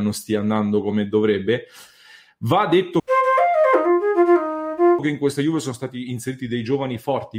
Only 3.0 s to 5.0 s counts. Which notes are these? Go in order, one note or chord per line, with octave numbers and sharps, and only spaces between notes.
C5
C5
F5
D#5
C5
D#4
F4
G#4
F4
F4
D#4
F4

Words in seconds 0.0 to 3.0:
non stia andando come dovrebbe. Va detto